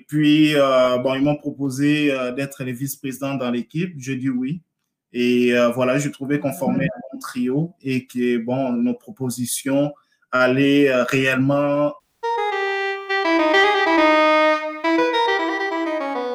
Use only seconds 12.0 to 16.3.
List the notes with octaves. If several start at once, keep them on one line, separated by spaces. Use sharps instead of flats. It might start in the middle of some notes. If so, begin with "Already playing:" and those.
A#4
G#4
G4
G4
E4
D#4
G4
G#4
G4
E4
D#4
E4
B4
A#4
G4
E4
G4
G4
E4
D#4
C#4
B3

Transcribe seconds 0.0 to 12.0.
puis, bon, ils m'ont proposé d'être les vice-présidents dans l'équipe. Je dis oui. Et voilà, je trouvais qu'on formait un trio et que, bon, nos propositions allaient réellement